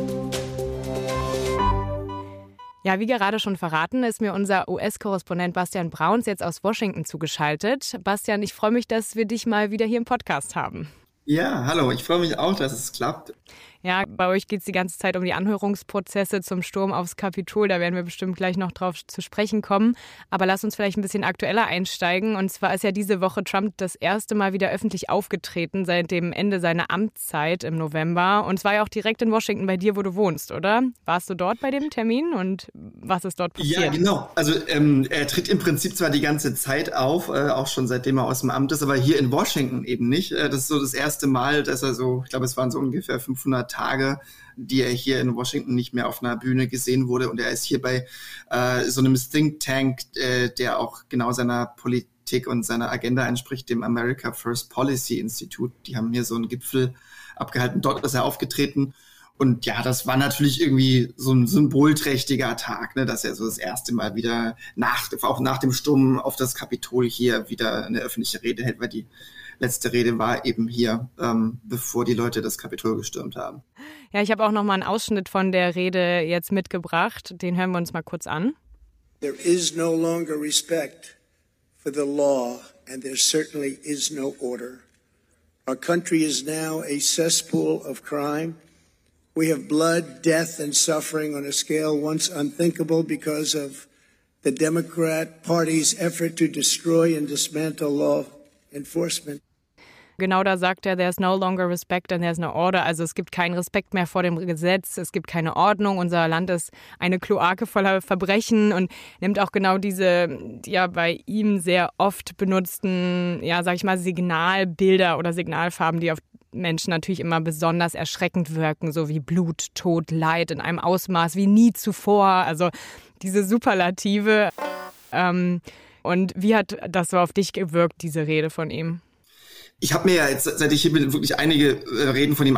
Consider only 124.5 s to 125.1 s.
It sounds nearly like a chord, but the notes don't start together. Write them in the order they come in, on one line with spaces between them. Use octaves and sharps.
C4 D4 F#3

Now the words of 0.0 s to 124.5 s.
Ja, wie gerade schon verraten, ist mir unser US-Korrespondent Bastian Brauns jetzt aus Washington zugeschaltet. Bastian, ich freue mich, dass wir dich mal wieder hier im Podcast haben. Ja, hallo, ich freue mich auch, dass es klappt. Ja, bei euch geht es die ganze Zeit um die Anhörungsprozesse zum Sturm aufs Kapitol. Da werden wir bestimmt gleich noch drauf zu sprechen kommen. Aber lass uns vielleicht ein bisschen aktueller einsteigen. Und zwar ist ja diese Woche Trump das erste Mal wieder öffentlich aufgetreten seit dem Ende seiner Amtszeit im November. Und zwar ja auch direkt in Washington bei dir, wo du wohnst, oder? Warst du dort bei dem Termin und was ist dort passiert? Ja, genau. Also ähm, er tritt im Prinzip zwar die ganze Zeit auf, äh, auch schon seitdem er aus dem Amt ist, aber hier in Washington eben nicht. Äh, das ist so das erste Mal, dass er so, ich glaube, es waren so ungefähr 500 Tage, die er hier in Washington nicht mehr auf einer Bühne gesehen wurde. Und er ist hier bei äh, so einem Think Tank, äh, der auch genau seiner Politik und seiner Agenda entspricht, dem America First Policy Institute. Die haben hier so einen Gipfel abgehalten. Dort ist er aufgetreten. Und ja, das war natürlich irgendwie so ein symbolträchtiger Tag, ne, dass er so das erste Mal wieder nach, auch nach dem Sturm auf das Kapitol hier wieder eine öffentliche Rede hält, weil die letzte Rede war eben hier, ähm, bevor die Leute das Kapitol gestürmt haben. Ja, ich habe auch noch mal einen Ausschnitt von der Rede jetzt mitgebracht. Den hören wir uns mal kurz an. There is no longer respect for the law and there certainly is no order. Our country is now a cesspool of crime. We have blood, death and suffering on a scale once unthinkable because of the Democrat Party's effort to destroy and dismantle law enforcement. Genau da sagt er, there's no longer respect and there's no order. Also es gibt keinen Respekt mehr vor dem Gesetz, es gibt keine Ordnung. Unser Land ist eine Kloake voller Verbrechen und nimmt auch genau diese, ja, bei ihm sehr oft benutzten, ja, sag ich mal, Signalbilder oder Signalfarben, die auf Menschen natürlich immer besonders erschreckend wirken, so wie Blut, Tod, Leid in einem Ausmaß wie nie zuvor. Also diese Superlative.